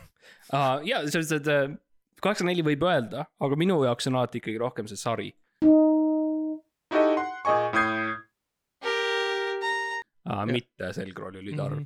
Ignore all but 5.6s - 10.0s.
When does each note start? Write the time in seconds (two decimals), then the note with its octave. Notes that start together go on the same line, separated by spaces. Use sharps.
5.62 D#4
6.91 D#4 E4 F#4 G4 A4 D#5
7.17 F#5 C6
7.45 A#2 G#4 D#5 G#5 C#6
7.73 A2 E4 D#6 G6 G#6 C7
8.83 G4 A#4
9.62 A#5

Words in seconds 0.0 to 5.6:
uh,. ja selles mõttes, et kaheksakümmend neli võib öelda, aga minu jaoks on alati ikkagi rohkem see sari